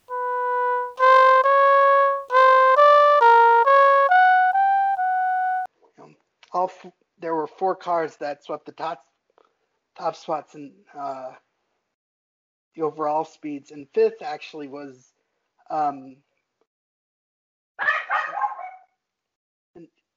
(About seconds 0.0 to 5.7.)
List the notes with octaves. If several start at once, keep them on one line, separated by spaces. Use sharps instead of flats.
B4
C5
C#5
C5
D5
A#4
C#5
F#5
G5
F#5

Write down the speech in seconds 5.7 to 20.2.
you know, all f- there were four cars that swept the top top spots in uh, the overall speeds, and fifth actually was um, and